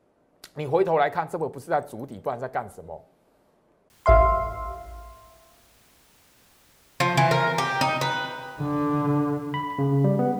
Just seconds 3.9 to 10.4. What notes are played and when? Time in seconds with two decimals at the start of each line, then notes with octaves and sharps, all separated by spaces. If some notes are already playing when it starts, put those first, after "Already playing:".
4.06 A1 E5 F5 C6
7.00 F3
7.17 E3
7.31 A#4
7.58 G4
7.81 D#4
8.01 B4
8.61 D3
9.54 B5
9.78 C#3
10.04 G3
10.19 B3